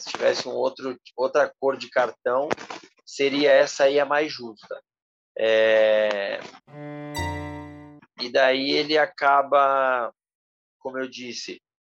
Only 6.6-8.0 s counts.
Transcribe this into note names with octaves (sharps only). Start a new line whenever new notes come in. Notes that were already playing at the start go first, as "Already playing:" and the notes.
D3
F2 A#5 B6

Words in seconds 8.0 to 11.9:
e daí ele acaba, como eu disse,